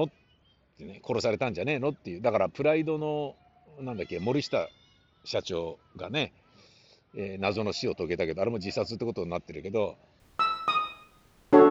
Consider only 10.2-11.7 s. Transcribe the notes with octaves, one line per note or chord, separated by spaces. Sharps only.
E6
D#6
D4 F#4 A4 C#5